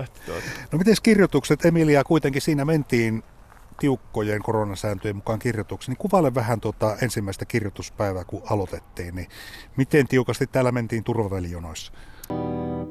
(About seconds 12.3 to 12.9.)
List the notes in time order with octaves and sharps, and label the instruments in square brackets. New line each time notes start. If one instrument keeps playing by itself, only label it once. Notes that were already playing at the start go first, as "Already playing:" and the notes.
Already playing: [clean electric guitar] E2 B2 G3 B3 [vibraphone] D#4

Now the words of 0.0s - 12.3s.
Että tuota. No miten kirjoitukset, Emilia, kuitenkin siinä mentiin tiukkojen koronasääntöjen mukaan kirjoituksiin, niin kuvaile vähän tuota ensimmäistä kirjoituspäivää, kun aloitettiin, niin miten tiukasti täällä mentiin turvavälijonoissa?